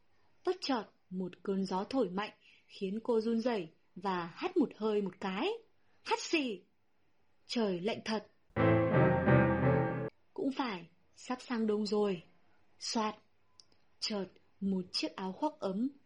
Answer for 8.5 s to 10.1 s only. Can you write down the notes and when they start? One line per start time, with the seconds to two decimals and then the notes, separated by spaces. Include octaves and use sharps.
8.56 A2 E3 A3 C4 E4
8.91 F2 C3 D#3 F#3
9.26 E2 C3 E3 G3
9.62 C3 E3 A3 C#4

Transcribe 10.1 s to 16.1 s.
cũng phải, sắp sang đông rồi. Xoạt! Chợt, một chiếc áo khoác ấm